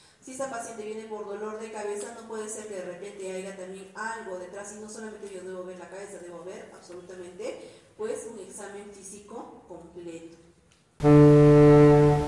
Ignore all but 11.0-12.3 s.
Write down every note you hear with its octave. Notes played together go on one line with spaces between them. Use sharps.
D3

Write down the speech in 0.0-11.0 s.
Si esa paciente viene por dolor de cabeza, no puede ser que de repente haya también algo detrás y no solamente yo debo ver la cabeza, debo ver absolutamente pues un examen físico completo.